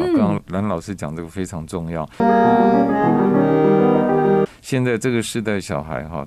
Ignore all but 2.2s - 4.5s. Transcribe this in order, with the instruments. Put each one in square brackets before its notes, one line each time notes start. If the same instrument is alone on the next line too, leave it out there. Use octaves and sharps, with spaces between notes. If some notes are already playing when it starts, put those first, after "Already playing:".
Already playing: [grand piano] G3 [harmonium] A#3
[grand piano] G#4
B2
G3
C#4
[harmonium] G#3 [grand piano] G#4
[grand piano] B2 [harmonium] E3
[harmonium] D#3
[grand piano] G3
[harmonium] D#3
[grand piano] C#4
G4
G3
B3
D#4
[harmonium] D#3 [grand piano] G4
[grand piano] G3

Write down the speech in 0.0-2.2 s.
刚刚蓝老师讲这个非常重要。